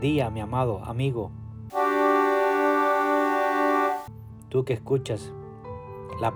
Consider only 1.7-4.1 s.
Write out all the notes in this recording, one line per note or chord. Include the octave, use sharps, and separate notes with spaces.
D4 F#4 G4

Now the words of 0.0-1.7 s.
día, mi amado amigo.